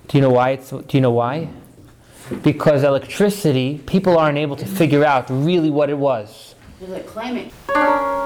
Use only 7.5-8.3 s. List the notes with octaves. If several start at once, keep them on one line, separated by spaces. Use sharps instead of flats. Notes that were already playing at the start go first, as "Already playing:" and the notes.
C#5
D4
C#4
A#4